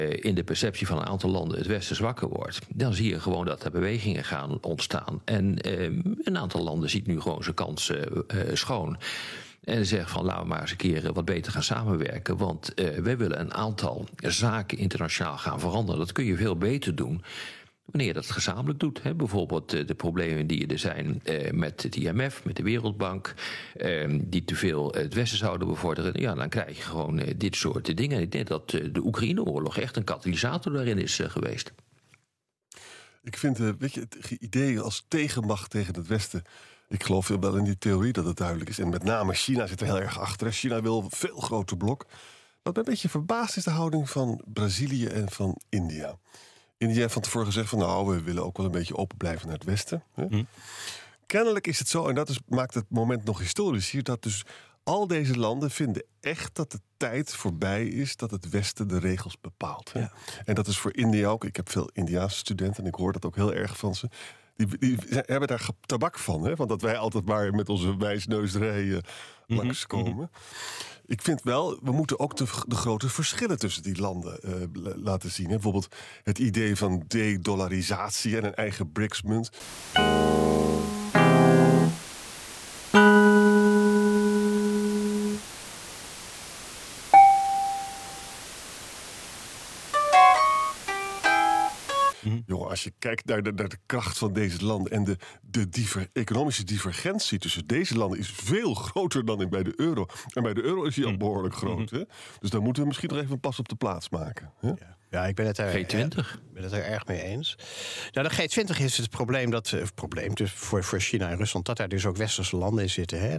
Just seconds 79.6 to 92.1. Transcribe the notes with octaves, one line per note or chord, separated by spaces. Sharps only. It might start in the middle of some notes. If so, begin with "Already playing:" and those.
D#2 G#3 F#5
E2 C3 G#3 G4
G#3 G#4 B5 F#6
G5
D5
F#4 C#5 C6
D#5 B5 C#6
G4
E4 G#4 G5
C#5